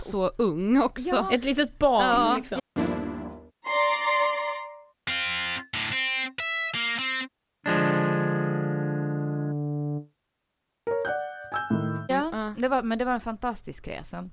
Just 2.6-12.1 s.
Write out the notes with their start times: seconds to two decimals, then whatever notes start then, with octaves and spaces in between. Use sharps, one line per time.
2.76 G1 D#2 F3 D4 E4
3.68 D5 A#5 C6
5.08 C4 F4
5.74 A2 D3
5.92 C4
6.40 E5
6.75 A#3
6.99 C4
7.66 D3 F3 G#3 D4
10.87 A#4 C#5
11.05 D5 F#5 F#6 G6
11.52 G#5 E6 G6
11.70 A2 D#3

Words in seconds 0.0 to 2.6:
så ung också. Ja. Ett litet barn Ja, liksom.